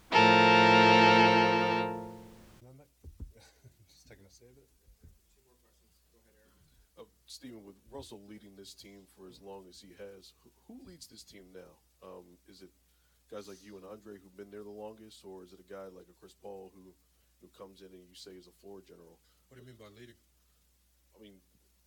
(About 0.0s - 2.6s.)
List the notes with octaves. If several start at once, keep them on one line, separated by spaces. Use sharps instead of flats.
A2 F3 A4 A#4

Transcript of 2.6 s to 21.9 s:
though, mate. Just taking a stab at it. Two more questions. Go ahead, Uh, Stephen, with Russell leading this team for as long as he has, who, who leads this team now? Um, is it guys like you and Andre who've been there the longest, or is it a guy like a Chris Paul who who comes in and you say is a floor general? What do you mean by leading? I mean,